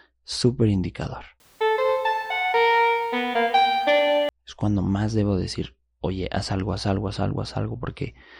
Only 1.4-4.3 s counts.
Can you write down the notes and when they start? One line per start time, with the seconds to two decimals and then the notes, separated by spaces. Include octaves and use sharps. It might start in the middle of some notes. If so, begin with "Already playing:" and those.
1.61 A4
1.78 C5
2.05 A5
2.30 F#5
2.54 A#4
3.13 B3
3.35 A#3
3.54 G5
3.87 D4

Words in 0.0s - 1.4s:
súper indicador.